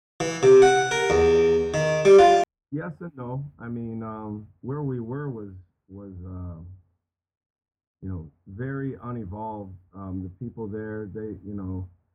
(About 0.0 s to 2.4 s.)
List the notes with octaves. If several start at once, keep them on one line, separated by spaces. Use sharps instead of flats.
E3
C3
F#5
A#4
E2
D#3
G3
F4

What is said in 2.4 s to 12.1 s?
Yes and no. I mean, um, where we were was was uh, you know very unevolved. Um, the people there, they you know,